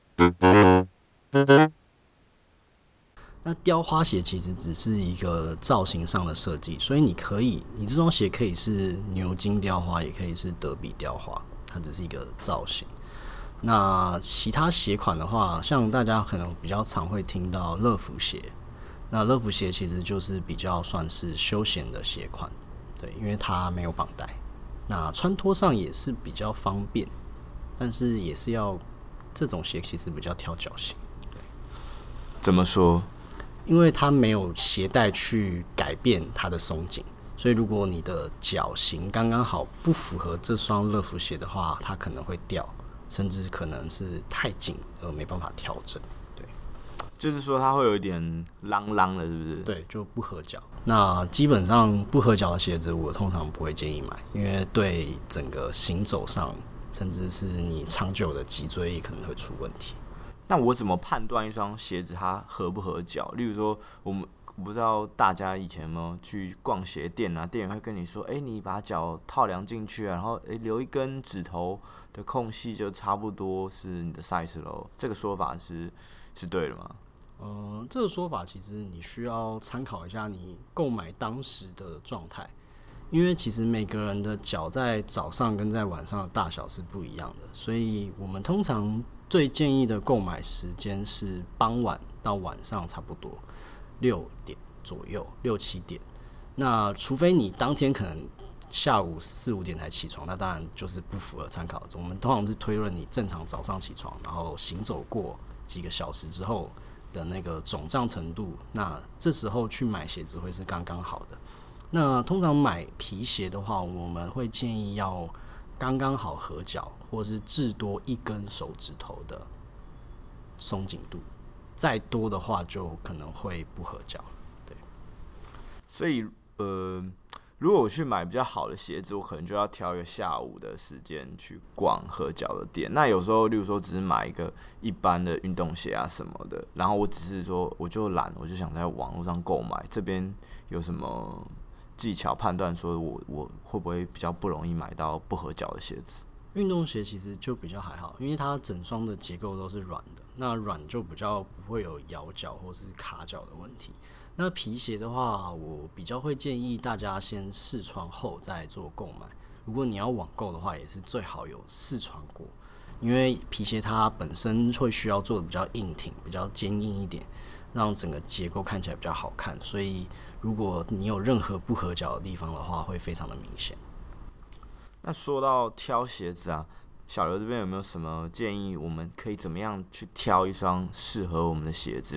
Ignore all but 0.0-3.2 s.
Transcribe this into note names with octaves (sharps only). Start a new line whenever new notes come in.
F2
F#2
G#2
F#2
C#3
C#3
D#3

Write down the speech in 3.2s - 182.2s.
那雕花鞋其实只是一个造型上的设计，所以你可以，你这双鞋可以是牛津雕花，也可以是德比雕花，它只是一个造型。那其他鞋款的话，像大家可能比较常会听到乐福鞋，那乐福鞋其实就是比较算是休闲的鞋款，对，因为它没有绑带，那穿脱上也是比较方便，但是也是要这种鞋其实比较挑脚型，对，怎么说？因为它没有鞋带去改变它的松紧，所以如果你的脚型刚刚好不符合这双乐福鞋的话，它可能会掉，甚至可能是太紧而没办法调整。对，就是说它会有一点啷啷的，是不是？对，就不合脚。那基本上不合脚的鞋子，我通常不会建议买，因为对整个行走上，甚至是你长久的脊椎可能会出问题。那我怎么判断一双鞋子它合不合脚？例如说，我们不知道大家以前有没有去逛鞋店啊，店员会跟你说：“诶，你把脚套量进去啊，然后诶留一根指头 的空隙，就差不多是你的 size 喽。”这个说法是 是对的吗？嗯，这个说法其实你需要参考一下你购买当时的状态，因为其实每个人的脚在早上跟在晚上的大小是不一样的，所以我们通常。最建议的购买时间是傍晚到晚上，差不多六点左右，六七点。那除非你当天可能下午四五点才起床，那当然就是不符合参考。我们通常是推论你正常早上起床，然后行走过几个小时之后的那个肿胀程度，那这时候去买鞋子会是刚刚好的。那通常买皮鞋的话，我们会建议要。刚刚好合脚，或是至多一根手指头的松紧度，再多的话就可能会不合脚。对，所以呃，如果我去买比较好的鞋子，我可能就要挑一个下午的时间去逛合脚的店。那有时候，例如说，只是买一个一般的运动鞋啊什么的，然后我只是说，我就懒，我就想在网络上购买，这边有什么？技巧判断说我，我会不会比较不容易买到不合脚的鞋子？运动鞋其实就比较还好，因为它整双的结构都是软的，那软就比较不会有咬脚或是卡脚的问题。那皮鞋的话，我比较会建议大家先试穿后再做购买。如果你要网购的话，也是最好有试穿过，因为皮鞋它本身会需要做的比较硬挺、比较坚硬一点。让整个结构看起来比较好看，所以如果你有任何不合脚的地方的话，会非常的明显。那说到挑鞋子啊，小刘这边有没有什么建议？我们可以怎么样去挑一双适合我们的鞋子？